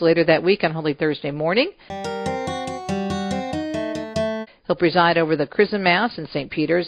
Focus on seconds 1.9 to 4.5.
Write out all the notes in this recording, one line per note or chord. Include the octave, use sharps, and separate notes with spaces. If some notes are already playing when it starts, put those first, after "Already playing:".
Already playing: G3
A#4
C4
F#4
F#4
G3
F#4
C4
D#4
A3
A3
A3